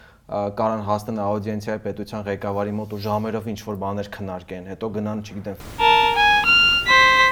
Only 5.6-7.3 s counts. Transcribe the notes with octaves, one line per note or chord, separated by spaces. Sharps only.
A#4 A5
G#5
F6
C5 B6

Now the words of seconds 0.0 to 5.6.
կարան հասնեն աուդիենցիայի պետության ղեկավարի մոտ ու ժամերով ինչ որ բաներ քննարկեն, հետո գնան, չգիտեմ,